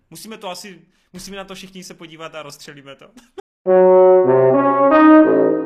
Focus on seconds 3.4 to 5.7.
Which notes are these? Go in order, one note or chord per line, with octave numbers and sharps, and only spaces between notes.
F#3
C3
C#4
D#4
A1